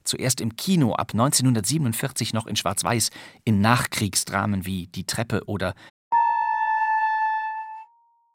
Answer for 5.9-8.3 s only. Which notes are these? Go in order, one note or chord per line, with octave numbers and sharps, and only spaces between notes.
A5 A#5